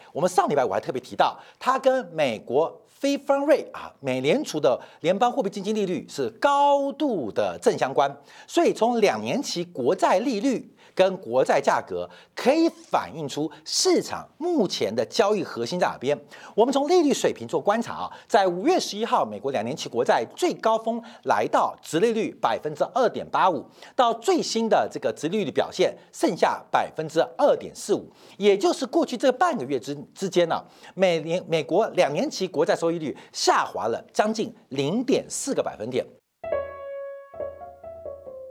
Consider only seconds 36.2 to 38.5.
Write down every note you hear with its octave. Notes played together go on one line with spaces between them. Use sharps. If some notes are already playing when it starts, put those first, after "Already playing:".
E5
C#5
E5
C#5
F5
E5
E5
C#5
C5